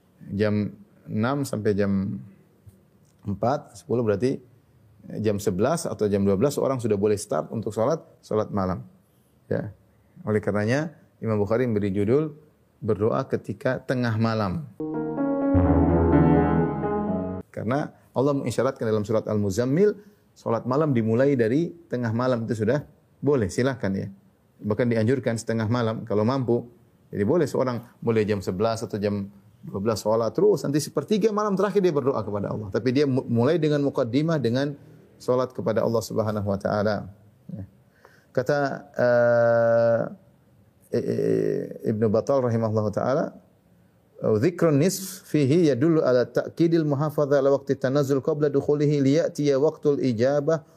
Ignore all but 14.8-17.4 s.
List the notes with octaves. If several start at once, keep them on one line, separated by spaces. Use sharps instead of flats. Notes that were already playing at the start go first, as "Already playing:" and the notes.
Already playing: D#3
A#3
C#4
C#4
F2
E2 D3
F3
D3
G#3
G#3
G#3
F#2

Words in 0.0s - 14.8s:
jam 6 sampai jam 4, 10 berarti jam 11 atau jam 12 orang sudah boleh start untuk sholat, sholat malam. Ya. Oleh karenanya Imam Bukhari memberi judul berdoa ketika tengah malam.